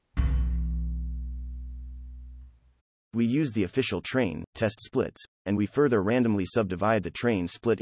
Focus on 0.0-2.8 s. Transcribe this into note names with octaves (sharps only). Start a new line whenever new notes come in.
B1 E3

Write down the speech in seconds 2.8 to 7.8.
We use the official train, test splits, and we further randomly subdivide the train split